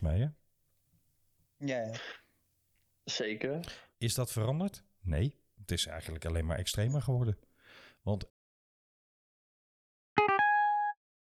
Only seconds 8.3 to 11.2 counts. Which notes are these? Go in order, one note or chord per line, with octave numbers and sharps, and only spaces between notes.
G#4
G4
G#5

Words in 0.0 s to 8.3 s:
mij, hè? Ja. Zeker. Is dat veranderd? Nee, het is eigenlijk alleen maar extremer geworden. Want